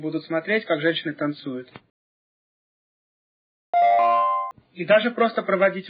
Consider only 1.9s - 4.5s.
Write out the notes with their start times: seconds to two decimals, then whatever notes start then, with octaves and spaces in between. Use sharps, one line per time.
3.74 F5
3.82 D5
3.90 G5
3.99 C6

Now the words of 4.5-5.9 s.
И даже просто проводить